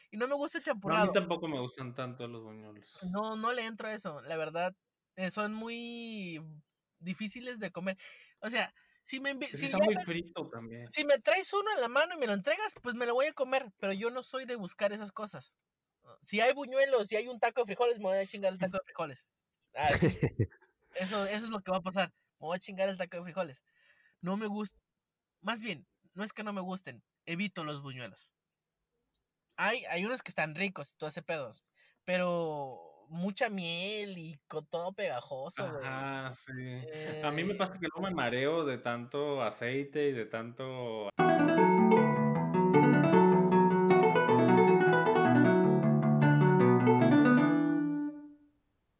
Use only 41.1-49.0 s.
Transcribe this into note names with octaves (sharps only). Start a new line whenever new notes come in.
E2 F#4
E4
E2 D4
E4
F#3 A4
A2
A4
D2 B4
D2
E2
F#3
D3 A4
B3
F#2 D4
E4
F#3 A4
E2
F#3
F#3
E2 F#4
A4
E2
B4
B2 A4
E4
F#3 F#4
A4
E3 F#4
F#4
E3
B4
E2 A4
F#4
B2 E4
D4
F#3 E4
D2
D2
D2
D3 D4
F#3
B2 B3
B2
A4
D2 E4
D4
D2
B3
E3 D4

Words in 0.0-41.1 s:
y no me gusta el No, a mí champurrado. tampoco me gustan tanto los buñuelos. No, no le entro a eso. La verdad, eh, son muy difíciles de comer. O sea, si me, si muy frito también. si me traes uno en la mano y me lo entregas, pues me lo voy a comer, pero yo no soy de buscar esas cosas. Si hay buñuelos, si hay un taco de frijoles, me voy a chingar el taco de frijoles. Ah, sí. Eso, eso es lo que va a pasar. Me voy a chingar el taco de frijoles. No me gusta. Más bien, no es que no me gusten, evito los buñuelos. Hay, hay unos que están ricos y todo ese pedo, pero mucha miel y con todo pegajoso, güey. Ajá, sí. A mí me Eh, pasa que no me mareo de tanto aceite y de tanto